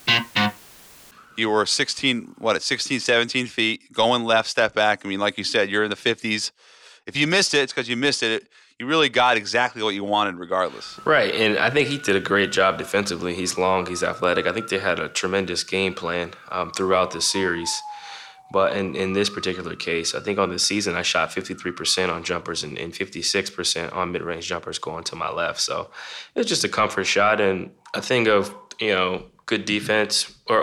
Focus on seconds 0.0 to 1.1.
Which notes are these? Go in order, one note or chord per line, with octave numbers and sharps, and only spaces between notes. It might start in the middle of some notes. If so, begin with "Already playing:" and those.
A#2
G#2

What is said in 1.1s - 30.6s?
You were 16, what at 16, 17 feet, going left, step back. I mean, like you said, you're in the 50s if you missed it, it's because you missed it. You really got exactly what you wanted, regardless. Right, and I think he did a great job defensively. He's long, he's athletic. I think they had a tremendous game plan um, throughout the series. But in, in this particular case, I think on the season I shot 53% on jumpers and, and 56% on mid range jumpers going to my left. So it was just a comfort shot and a thing of, you know, good defense or